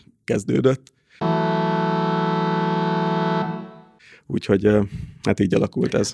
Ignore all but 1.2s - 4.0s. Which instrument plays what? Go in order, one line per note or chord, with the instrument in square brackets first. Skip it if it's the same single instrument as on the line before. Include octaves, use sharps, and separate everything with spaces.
[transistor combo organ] E3 F#3 A3